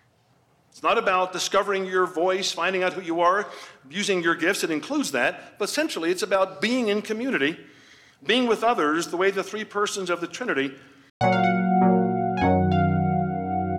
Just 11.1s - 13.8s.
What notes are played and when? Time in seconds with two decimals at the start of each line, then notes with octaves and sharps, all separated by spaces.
11.21 A#2 F#3 F#5
11.32 F5
11.44 F#5
11.81 A#2 F#3
12.37 G#5
12.41 F#2 D#3 F#3 F#5
12.72 F5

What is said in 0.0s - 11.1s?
It's not about discovering your voice, finding out who you are, using your gifts. It includes that. But essentially, it's about being in community, being with others the way the three persons of the Trinity